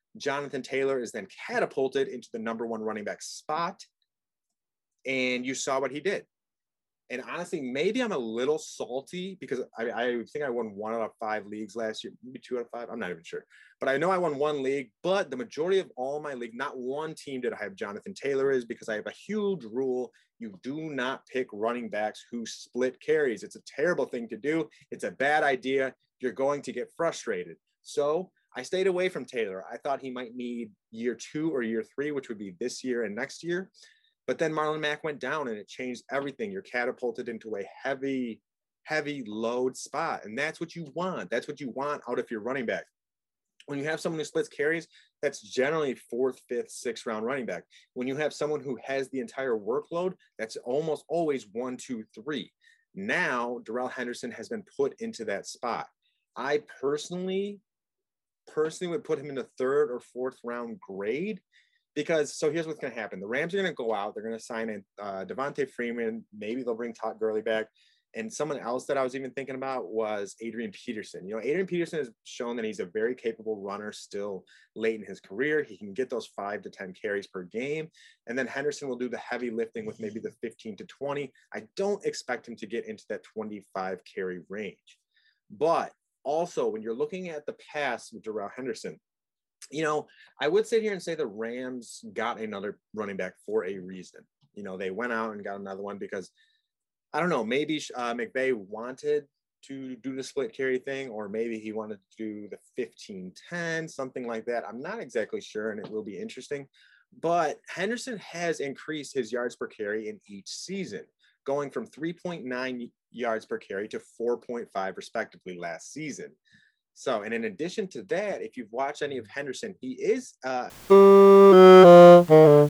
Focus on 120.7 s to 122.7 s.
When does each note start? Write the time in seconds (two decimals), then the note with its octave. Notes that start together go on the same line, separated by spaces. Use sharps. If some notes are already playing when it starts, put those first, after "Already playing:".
120.90 G3
121.53 F#3
121.84 F3
122.30 D#3
122.46 D3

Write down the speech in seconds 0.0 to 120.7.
Jonathan Taylor is then catapulted into the number one running back spot. And you saw what he did. And honestly, maybe I'm a little salty because I, I, think I won one out of five leagues last year, maybe two out of five. I'm not even sure. But I know I won one league, but the majority of all my league, not one team did I have Jonathan Taylor is because I have a huge rule. You do not pick running backs who split carries. It's a terrible thing to do. It's a bad idea. You're going to get frustrated. So I stayed away from Taylor. I thought he might need year two or year three, which would be this year and next year. But then Marlon Mack went down and it changed everything. You're catapulted into a heavy, heavy load spot. And that's what you want. That's what you want out of your running back. When you have someone who splits carries, that's generally fourth, fifth, sixth round running back. When you have someone who has the entire workload, that's almost always one, two, three. Now, Darrell Henderson has been put into that spot. I personally personally would put him in the third or fourth round grade because so here's what's going to happen: the Rams are going to go out, they're going to sign in uh, Devonta Freeman, maybe they'll bring Todd Gurley back, And someone else that I was even thinking about was Adrian Peterson. You know, Adrian Peterson has shown that he's a very capable runner still late in his career. He can get those five to 10 carries per game. And then Henderson will do the heavy lifting with maybe the 15 to 20. I don't expect him to get into that 25 carry range. But also, when you're looking at the pass with Darrell Henderson, you know, I would sit here and say the Rams got another running back for a reason. You know, they went out and got another one because I don't know, maybe uh, McVay wanted to do the split carry thing, or maybe he wanted to do the 15 10, something like that. I'm not exactly sure, and it will be interesting. But Henderson has increased his yards per carry in each season, going from 3.9 yards per carry to 4.5 respectively last season. So, and in addition to that, if you've watched any of Henderson, he is uh,